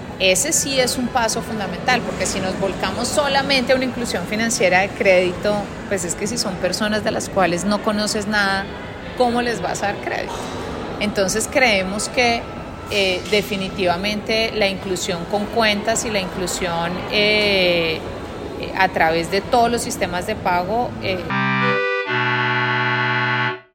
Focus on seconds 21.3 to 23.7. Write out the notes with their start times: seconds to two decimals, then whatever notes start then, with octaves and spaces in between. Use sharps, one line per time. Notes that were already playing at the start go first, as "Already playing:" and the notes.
Already playing: C3 G3 C4
21.61 G4 B4
22.05 B2 A3 D4